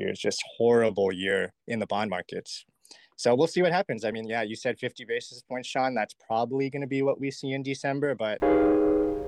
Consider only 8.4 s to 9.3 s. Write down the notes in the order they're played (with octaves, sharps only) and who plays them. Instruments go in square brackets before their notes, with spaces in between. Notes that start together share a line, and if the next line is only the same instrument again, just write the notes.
[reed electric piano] D#4 G4 G#4 B4 C#5 F5